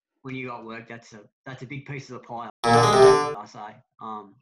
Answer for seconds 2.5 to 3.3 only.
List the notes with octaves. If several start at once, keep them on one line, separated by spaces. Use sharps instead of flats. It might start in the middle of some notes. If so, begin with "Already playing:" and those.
A#2
D3
G#3
C3
D3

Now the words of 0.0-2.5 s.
When you got work, that's a that's a big piece of the pie.